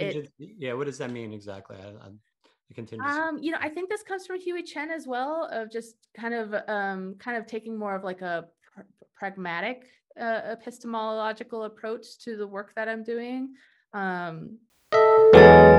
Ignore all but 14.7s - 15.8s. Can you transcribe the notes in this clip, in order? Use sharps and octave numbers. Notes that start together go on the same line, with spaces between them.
A4 D#5 E5
E2 F#3 G#3 B4 G#5 A6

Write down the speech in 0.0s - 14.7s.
it? Yeah, what does that mean exactly? I, I, um, you know, I think this comes from Huey Chen as well, of just kind of um, kind of taking more of like a pr- pragmatic uh, epistemological approach to the work that I'm doing um,